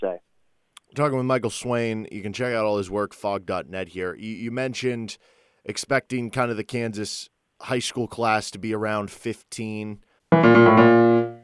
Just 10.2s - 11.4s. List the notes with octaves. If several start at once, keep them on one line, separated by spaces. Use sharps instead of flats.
E3
A#2
A#2
A2
A#2